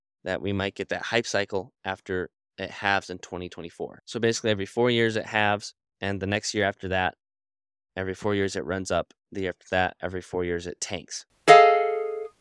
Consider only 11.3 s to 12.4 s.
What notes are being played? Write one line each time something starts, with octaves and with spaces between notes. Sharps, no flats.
G#4 A4 D#5 F5